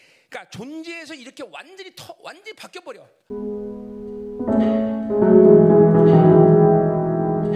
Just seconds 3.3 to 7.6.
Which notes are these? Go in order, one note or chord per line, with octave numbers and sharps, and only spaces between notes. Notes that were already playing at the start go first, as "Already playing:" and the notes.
Already playing: G#3 B3
B3
A3 C#4
G#3
F#3 A3
E3 G#3
E3 G#3
E3
D#3 F#3
E3 G#3
G#3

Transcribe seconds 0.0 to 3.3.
그러니까 존재에서 이렇게 완전히 터, 완전히 바뀌어 버려.